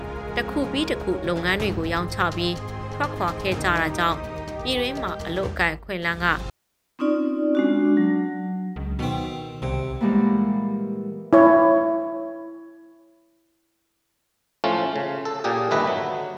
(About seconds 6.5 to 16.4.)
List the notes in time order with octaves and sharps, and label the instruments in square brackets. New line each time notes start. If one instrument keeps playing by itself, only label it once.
[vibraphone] C4 C#4 D#4 F4 D5
G#3 D4 F#4
F#3
[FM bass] C#2
[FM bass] B2 [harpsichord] D#3 C4
[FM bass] C2 [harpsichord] C3
[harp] A#2 E3 G3 G#3 A#3 B3
[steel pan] E4 C#5
[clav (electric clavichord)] A2 F3 A3 C#4 F4
C#3
A4
A#2 A#3 G4 G#4
G1 D#2 A3 B4 D#5 E5
F#3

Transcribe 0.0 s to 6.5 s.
တစ်ခုပြီးတစ်ခုလုပ်ငန်းတွေကိုရောင်းချပြီးထွက်ခွာခဲ့ကြတာကြောင့်ပြည်တွင်းမှာအလုတ်အကန့်ခွင့်လန်းက